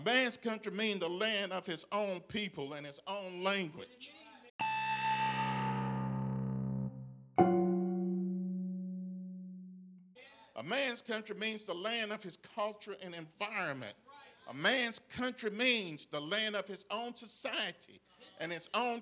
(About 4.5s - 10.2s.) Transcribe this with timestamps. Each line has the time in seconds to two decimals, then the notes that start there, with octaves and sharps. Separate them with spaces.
4.61 C2 A5
7.38 F#3 F4 F#5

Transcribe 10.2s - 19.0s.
A man's country means the land of his culture and environment. A man's country means the land of his own society and his own